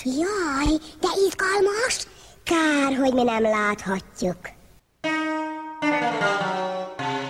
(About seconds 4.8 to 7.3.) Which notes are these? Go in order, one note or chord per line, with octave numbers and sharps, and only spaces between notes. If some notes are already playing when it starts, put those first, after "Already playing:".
D#4
D4
B3
A#3
A3
G3
F#3
C3